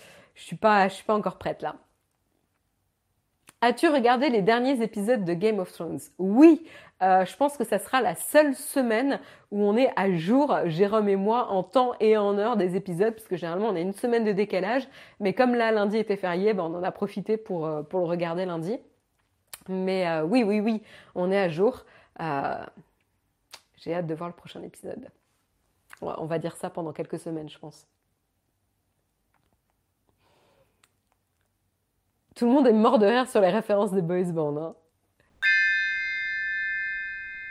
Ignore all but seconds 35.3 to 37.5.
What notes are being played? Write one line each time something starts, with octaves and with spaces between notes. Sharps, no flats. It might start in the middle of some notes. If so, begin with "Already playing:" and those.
G6 A6 C7 D#7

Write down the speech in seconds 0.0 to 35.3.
je suis pas, suis pas encore prête là. As-tu regardé les derniers épisodes de Game of Thrones? Oui, euh, je pense que ça sera la seule semaine où on est à jour, Jérôme et moi, en temps et en heure des épisodes, parce que généralement on a une semaine de décalage. Mais comme là lundi était férié, ben, on en a profité pour, euh, le regarder lundi. Mais euh, oui, oui, oui, on est à jour. J'ai hâte de voir le prochain épisode. On va dire ça pendant quelques semaines, je pense. Tout le monde est mort de rire sur les références des boys band.